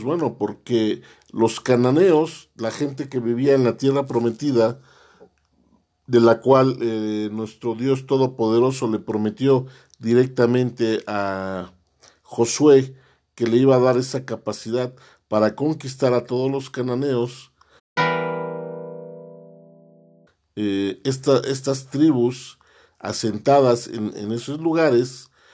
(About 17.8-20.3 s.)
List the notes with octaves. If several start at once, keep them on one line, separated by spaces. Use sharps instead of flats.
E3 G3 B3 A#4 B4